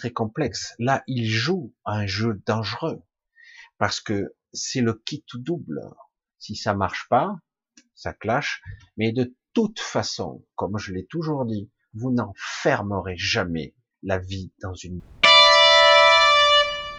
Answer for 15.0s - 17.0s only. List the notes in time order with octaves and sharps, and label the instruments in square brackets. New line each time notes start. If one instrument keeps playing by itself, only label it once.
[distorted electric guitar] D5 [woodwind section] E5 B5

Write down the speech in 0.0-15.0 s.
très complexe. Là, il joue un jeu dangereux parce que c'est le kit double. Si ça marche pas, ça clash, mais de toute façon, comme je l'ai toujours dit, vous n'enfermerez jamais la vie dans une